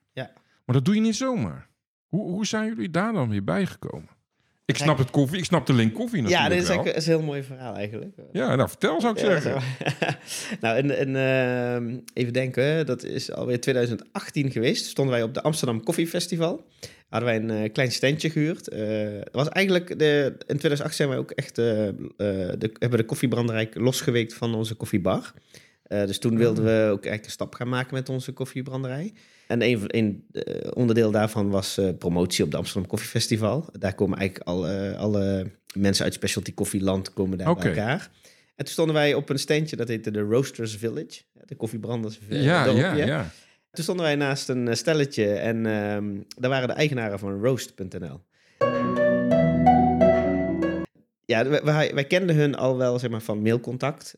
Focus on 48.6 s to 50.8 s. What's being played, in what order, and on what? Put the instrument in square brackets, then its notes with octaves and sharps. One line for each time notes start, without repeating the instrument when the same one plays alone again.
[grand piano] B2 [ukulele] C#5
[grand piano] F#3
[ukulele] D5
[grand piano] B3
[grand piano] E2 [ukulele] E5
[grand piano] B2
[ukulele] F#5
[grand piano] F#3
[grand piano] F#3 [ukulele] E5
[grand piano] C#4
E4
[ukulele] C#5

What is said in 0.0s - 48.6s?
ja. Maar dat doe je niet zomaar. Hoe, hoe zijn jullie daar dan weer bijgekomen? Ik snap het koffie, ik snap de link koffie Ja, natuurlijk dit is, wel. eigenlijk- is een heel mooi verhaal eigenlijk. Ja, nou vertel zou ik Ja, zeggen. nou, en, en, ehm, even denken, dat is alweer 2018 geweest. Stonden wij op de Amsterdam Coffee Festival. Hadden wij een eh, klein standje gehuurd. Eh, was eigenlijk de, in 2008 zijn wij ook echt eh, de, hebben de koffiebranderij losgeweekt van onze koffiebar. Eh, dus toen wilden we ook eigenlijk een stap gaan maken met onze koffiebranderij. En een, eh, onderdeel daarvan was eh, promotie op de Amsterdam Coffee Festival. Daar komen eigenlijk al, eh, alle mensen uit specialty koffieland komen daar bij elkaar. En toen stonden wij op een standje, dat heette de Roasters Village. De koffiebranders Ja, dorpje. ja, ja. Toen stonden wij naast een stelletje en ehm, daar waren de eigenaren van Roast.nl.